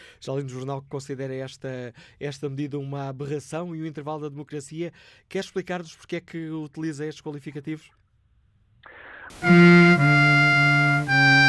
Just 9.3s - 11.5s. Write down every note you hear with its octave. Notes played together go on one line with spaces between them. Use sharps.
F3 F5
D3 F5
D3
C#3 G5